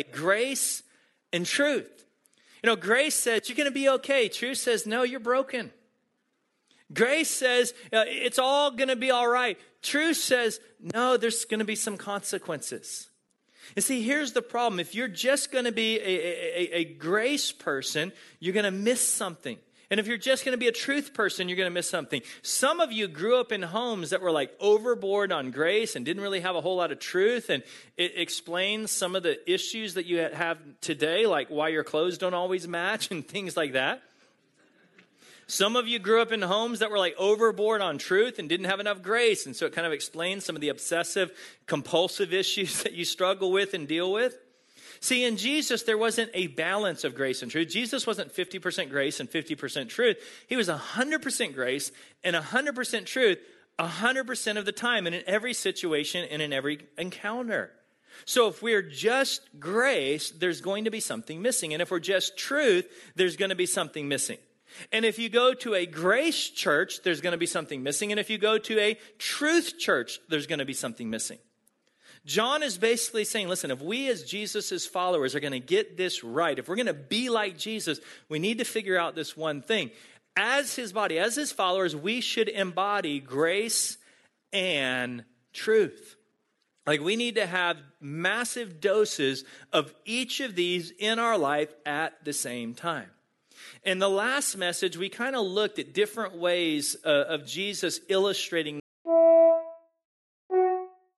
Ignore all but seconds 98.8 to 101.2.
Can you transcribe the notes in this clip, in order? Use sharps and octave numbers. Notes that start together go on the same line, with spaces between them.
E4
F#4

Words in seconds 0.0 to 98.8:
Grace and truth. You know, grace says you're going to be okay. Truth says, no, you're broken. Grace says uh, it's all going to be all right. Truth says, no, there's going to be some consequences. And see, here's the problem. If you're just going to be a, a, a, grace person, you're going to miss something. And if you're just going to be a truth person, you're going to miss something. Some of you grew up in homes that were like overboard on grace and didn't really have a whole lot of truth. And it explains some of the issues that you have today, like why your clothes don't always match and things like that. Some of you grew up in homes that were like overboard on truth and didn't have enough grace. And so it kind of explains some of the obsessive, compulsive issues that you struggle with and deal with. See, in Jesus, there wasn't a balance of grace and truth. Jesus wasn't 50% grace and 50% truth. He was 100% grace and 100% truth 100% of the time and in every situation and in every encounter. So if we're just grace, there's going to be something missing. And if we're just truth, there's going to be something missing. And if you go to a grace church, there's going to be something missing. And if you go to a truth church, there's going to be something missing. John is basically saying, listen, if we as Jesus' followers are going to get this right, if we're going to be like Jesus, we need to figure out this one thing. As his body, as his followers, we should embody grace and truth. Like we need to have massive doses of each of these in our life at the same time. In the last message, we kind of looked at different ways uh, of Jesus illustrating